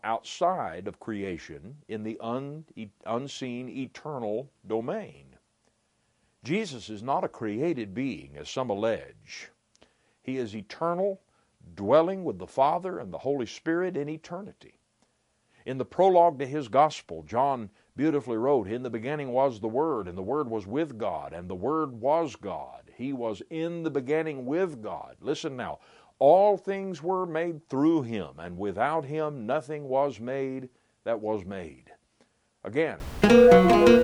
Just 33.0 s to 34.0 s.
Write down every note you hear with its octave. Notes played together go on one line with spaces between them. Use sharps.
G#3
A#3 B4
F5
F#3
F4
A#3
G#3
B4
A#3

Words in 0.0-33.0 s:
outside of creation in the un, unseen eternal domain. Jesus is not a created being, as some allege. He is eternal, dwelling with the Father and the Holy Spirit in eternity. In the prologue to his gospel, John beautifully wrote, In the beginning was the Word, and the Word was with God, and the Word was God. He was in the beginning with God. Listen now. All things were made through him, and without him nothing was made that was made. Again,